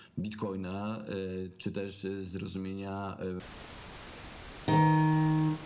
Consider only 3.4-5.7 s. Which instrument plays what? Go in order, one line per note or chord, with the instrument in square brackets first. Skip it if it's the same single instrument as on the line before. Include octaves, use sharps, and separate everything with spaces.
[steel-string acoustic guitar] D#3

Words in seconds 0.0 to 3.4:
bitcoina, e, czy też zrozumienia